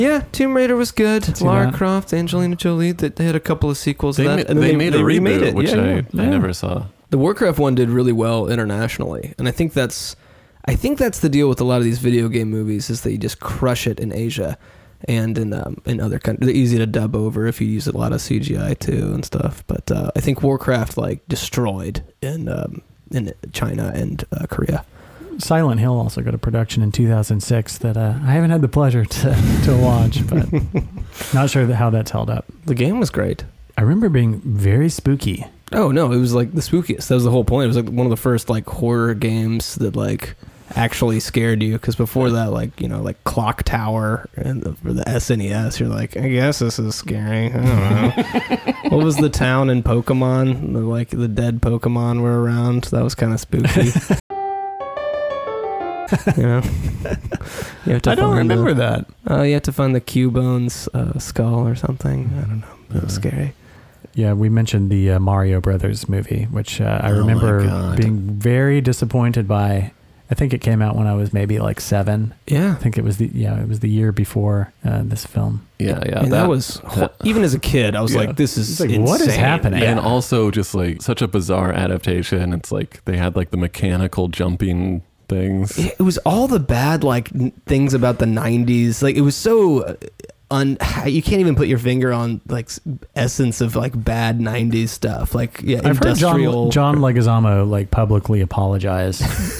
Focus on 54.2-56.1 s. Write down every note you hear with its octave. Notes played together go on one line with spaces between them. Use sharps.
G4
C#5
D5
D5
C#5
A4
G4
F4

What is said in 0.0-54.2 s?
yeah, Tomb Raider was good. see Lara that. Croft, Angelina Jolie. That they had a couple of sequels. They, of ma- that, and they, then made a remade reboot, it. which yeah, I, yeah. I Yeah. never saw. The Warcraft one did really well internationally, and I think that's I think that's the deal with a lot of these video game movies is that you just crush it in Asia and in um, in other countries. They're easy to dub over if you use a lot of CGI too and stuff. But uh, I think Warcraft like destroyed in um, in China and uh, Korea. Silent Hill also got a production in 2006 that uh, I haven't had the pleasure to, to watch, but not sure how that's held up. The game was great. I remember being very spooky. Oh no, it was like the spookiest. That was the whole point. It was like one of the first like horror games that like actually scared you. Because before that, like you know, like Clock Tower and the, for the SNES, you're like, I guess this is scary. I don't know. what was the town in Pokemon? The, like the dead Pokemon were around. That was kind of spooky.